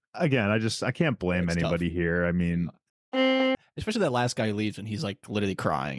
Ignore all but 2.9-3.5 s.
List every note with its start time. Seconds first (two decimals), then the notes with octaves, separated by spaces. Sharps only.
3.15 C4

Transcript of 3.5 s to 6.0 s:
Especially that last guy who leaves and he's like literally crying.